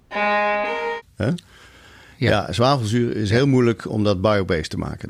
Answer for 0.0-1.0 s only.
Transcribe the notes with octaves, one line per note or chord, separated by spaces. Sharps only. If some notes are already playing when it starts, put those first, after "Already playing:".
G#3
A#4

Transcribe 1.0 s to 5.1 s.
Hè? Ja. ja, zwavelzuur is heel moeilijk om dat biobased te maken.